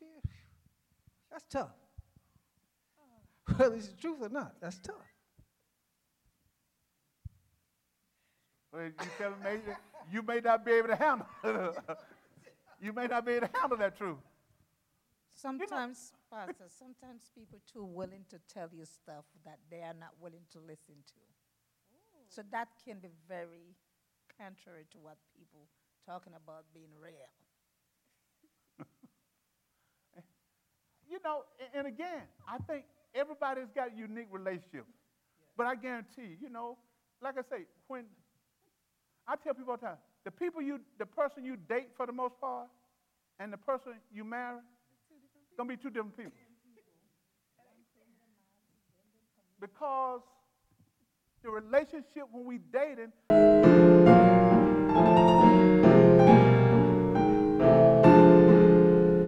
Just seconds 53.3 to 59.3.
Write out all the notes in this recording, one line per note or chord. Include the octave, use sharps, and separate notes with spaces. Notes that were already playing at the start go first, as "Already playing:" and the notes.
Already playing: D#3 G#3 E5
D3 F3 G#3
A#2 F#3 A#3 F5
D#3 G3 A#3
A5
A2 F3 A3 G#5
A5
A#5
A#5
D#3 F#3 A#3
C3 F3 G#3
G5
B2 G3 A#3 G#5
D3 F#3 A#3
D#3 G#3 G5
C3 E3 A3
D3 F3 G#3 A5
D3 F3 G#3